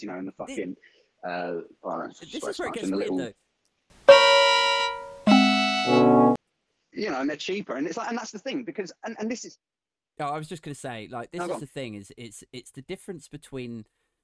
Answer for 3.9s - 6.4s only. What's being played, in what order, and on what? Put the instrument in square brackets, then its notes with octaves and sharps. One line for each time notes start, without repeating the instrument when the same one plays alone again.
[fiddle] A#4 B5 [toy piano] C#5 [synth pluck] C#6
[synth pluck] G#3 C4 [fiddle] E5 F#5
[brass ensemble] B2 D3 C#4